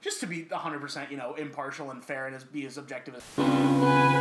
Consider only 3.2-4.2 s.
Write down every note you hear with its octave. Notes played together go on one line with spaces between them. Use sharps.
C2 C#3 C4 D4 F4 B4
B3 B4 G#5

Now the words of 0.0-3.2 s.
just to be 100%, you know, impartial and fair and as be as objective as